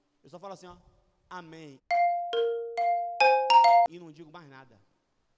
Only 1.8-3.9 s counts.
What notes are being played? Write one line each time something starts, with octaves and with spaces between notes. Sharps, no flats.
F5
A#4
F5
C5 G#5
A#5
F5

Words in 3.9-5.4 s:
E não digo mais nada.